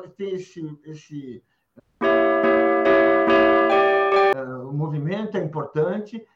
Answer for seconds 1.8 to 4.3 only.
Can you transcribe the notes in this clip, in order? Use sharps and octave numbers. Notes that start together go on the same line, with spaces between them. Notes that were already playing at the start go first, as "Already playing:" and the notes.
A#3 E4 G4 C#5 E5
A#3 E4 G4 C#5 E5
A#3 E4 G4 C#5 E5
A#3 E4 G4 C#5 E5
G4 D5 G5
G4 D5 G5